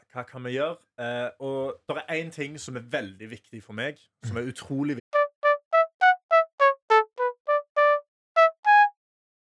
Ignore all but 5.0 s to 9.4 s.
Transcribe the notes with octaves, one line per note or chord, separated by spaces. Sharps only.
D5
D5
E5
F#5
E5
C#5
A4
B4
D5
D5
E5
G#5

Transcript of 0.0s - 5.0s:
Hva kan vi gjøre? Eh, og det er én ting som er veldig viktig for meg, som er utrolig